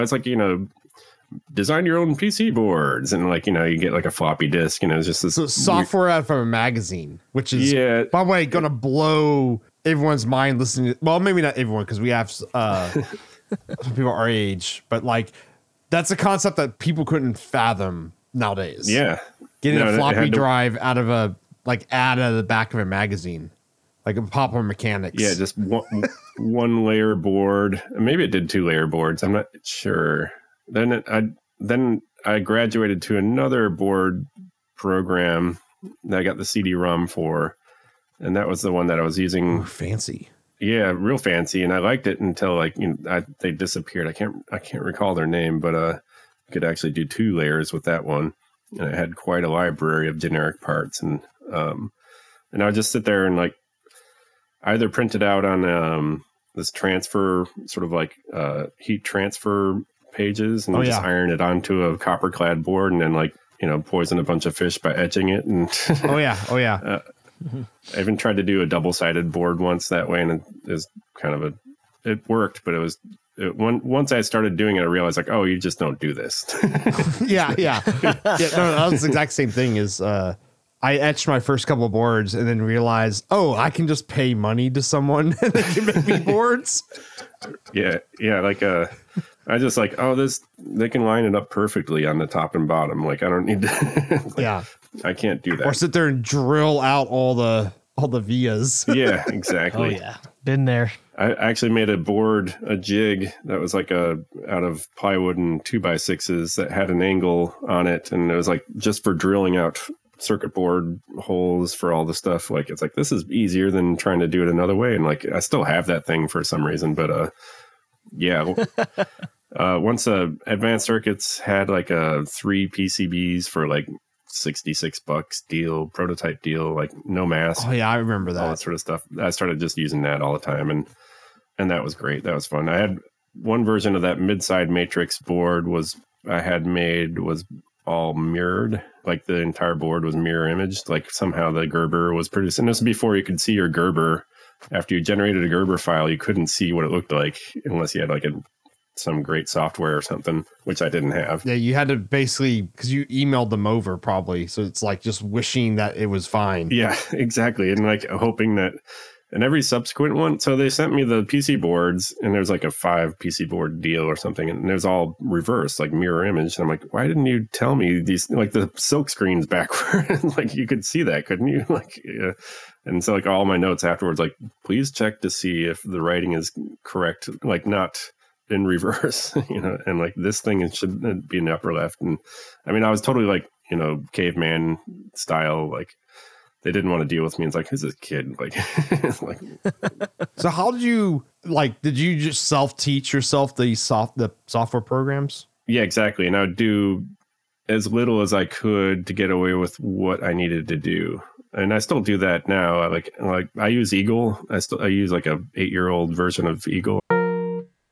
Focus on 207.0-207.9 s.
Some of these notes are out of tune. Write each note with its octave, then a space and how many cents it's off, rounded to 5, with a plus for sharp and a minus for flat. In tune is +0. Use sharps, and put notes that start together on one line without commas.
F3 +30 A#4 +0